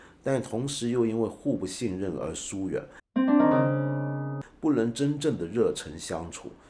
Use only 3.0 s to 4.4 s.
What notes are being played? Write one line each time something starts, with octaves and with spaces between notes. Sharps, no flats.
C4
D4
D#3
C#3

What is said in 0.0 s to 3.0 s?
但同时又因为互不信任而疏远，